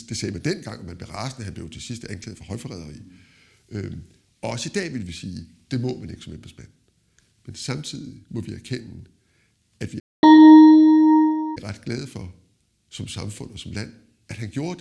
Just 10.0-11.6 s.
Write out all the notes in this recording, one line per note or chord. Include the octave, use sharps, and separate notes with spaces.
D#4 A#5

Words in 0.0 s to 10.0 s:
det sagde man dengang, og man blev rasende, han blev til sidst anklaget for højforræderi. Øhm, også i dag vil vi sige, det må man ikke som embedsmand. Men samtidig må vi erkende, at vi